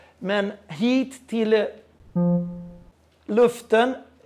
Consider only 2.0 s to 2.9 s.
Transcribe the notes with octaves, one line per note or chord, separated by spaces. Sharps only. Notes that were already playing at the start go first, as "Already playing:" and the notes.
F3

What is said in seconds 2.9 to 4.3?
luften,